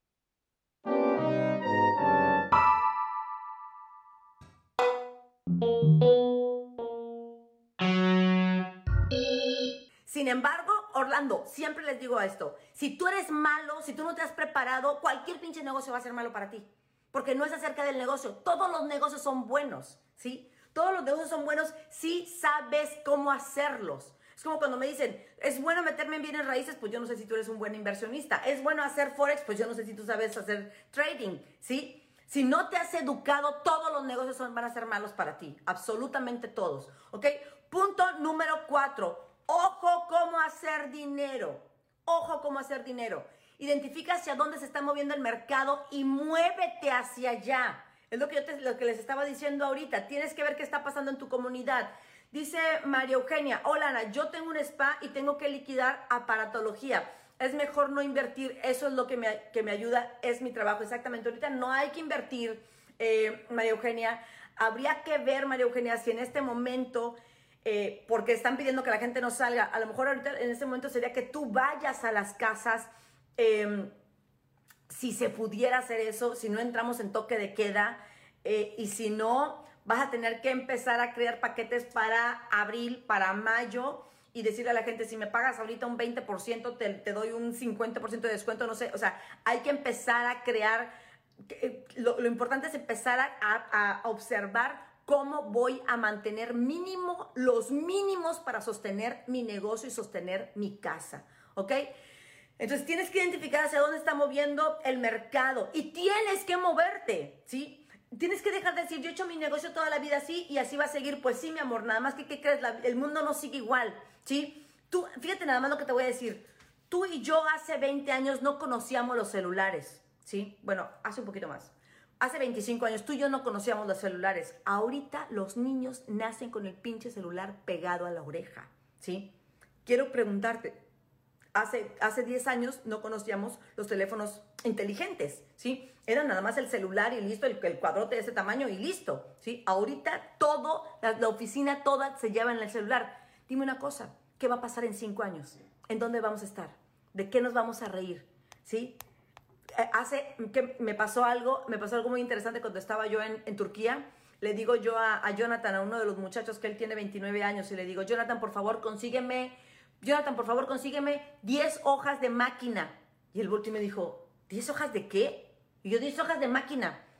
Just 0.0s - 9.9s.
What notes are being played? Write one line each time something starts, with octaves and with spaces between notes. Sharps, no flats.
A#3 B3 C#4 D4 F4 G4
C3 G3 D#4
G#2 B2 C5 A#5
F#1 G2 C3 C#4 D4 A5
A5 B5 D6 E6
B3
F2
A#3
D#2
B3
A#3
F#3
A1 F#2 A#2
C4 B4 C#5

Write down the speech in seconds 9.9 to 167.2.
Sin embargo, Orlando, siempre les digo esto. Si tú eres malo, si tú no te has preparado, cualquier pinche negocio va a ser malo para ti. Porque no es acerca del negocio. Todos los negocios son buenos, ¿sí? Todos los negocios son buenos si sabes cómo hacerlos. Es como cuando me dicen, es bueno meterme en bienes raíces, pues yo no sé si tú eres un buen inversionista. Es bueno hacer forex, pues yo no sé si tú sabes hacer trading, ¿sí? Si no te has educado, todos los negocios van a ser malos para ti, absolutamente todos, ¿ok? Punto número cuatro, ojo cómo hacer dinero, ojo cómo hacer dinero. Identifica hacia dónde se está moviendo el mercado y muévete hacia allá. Es lo que, yo te, lo que les estaba diciendo ahorita. Tienes que ver qué está pasando en tu comunidad. Dice María Eugenia, hola Ana, yo tengo un spa y tengo que liquidar aparatología. Es mejor no invertir, eso es lo que me, que me ayuda, es mi trabajo. Exactamente, ahorita no hay que invertir, eh, María Eugenia. Habría que ver, María Eugenia, si en este momento, eh, porque están pidiendo que la gente no salga, a lo mejor ahorita en este momento sería que tú vayas a las casas. Eh, si se pudiera hacer eso, si no entramos en toque de queda eh, y si no, vas a tener que empezar a crear paquetes para abril, para mayo y decirle a la gente, si me pagas ahorita un 20%, te, te doy un 50% de descuento, no sé, o sea, hay que empezar a crear, eh, lo, importante es empezar a, a observar cómo voy a mantener mínimo, los mínimos para sostener mi negocio y sostener mi casa, ¿ok? Entonces tienes que identificar hacia dónde está moviendo el mercado y tienes que moverte, ¿sí? Tienes que dejar de decir, yo he hecho mi negocio toda la vida así y así va a seguir. Pues sí, mi amor, nada más que, ¿qué crees? el mundo no sigue igual, ¿sí? Tú, fíjate nada más lo que te voy a decir. Tú y yo hace 20 años no conocíamos los celulares, ¿sí? Bueno, hace un poquito más. Hace 25 años tú y yo no conocíamos los celulares. Ahorita los niños nacen con el pinche celular pegado a la oreja, ¿sí? Quiero preguntarte, Hace, hace 10 años no conocíamos los teléfonos inteligentes, ¿sí? Era nada más el celular y listo, el, el cuadrote de ese tamaño y listo, ¿sí? Ahorita todo, la, oficina toda se lleva en el celular. Dime una cosa, ¿qué va a pasar en 5 años? ¿En dónde vamos a estar? ¿De qué nos vamos a reír? ¿Sí? Eh, hace que me pasó algo, me pasó algo muy interesante cuando estaba yo en, Turquía. Le digo yo a, a, Jonathan, a uno de los muchachos que él tiene 29 años, y le digo, Jonathan, por favor, consígueme, Jonathan, por favor, consígueme 10 hojas de máquina. Y el volteó y me dijo, ¿10 hojas de qué? Y yo, 10 hojas de máquina.